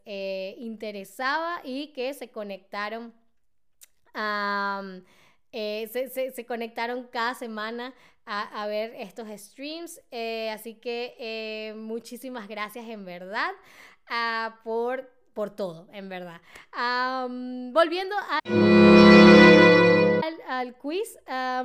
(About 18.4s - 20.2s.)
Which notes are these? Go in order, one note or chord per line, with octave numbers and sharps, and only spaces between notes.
G#2 F3 B4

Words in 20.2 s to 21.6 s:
al, quiz, ah,